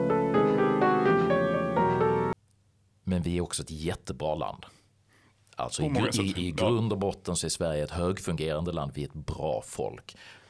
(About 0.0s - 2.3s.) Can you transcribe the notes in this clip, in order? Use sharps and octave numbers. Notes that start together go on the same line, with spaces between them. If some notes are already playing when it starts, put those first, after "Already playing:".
Already playing: C#2 C#3 F3 A3 C#4 B4
A4
C3 D#3 G#3 C4 G#4
G4
F#4
E2 C#3 F3 A3 G4
C#5
C#5
E2 B2 F#3 A#4
A4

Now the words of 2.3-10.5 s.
Men vi är också ett jättebra land. Alltså i, i, i grund och botten så är Sverige ett högfungerande land. Vi är ett bra folk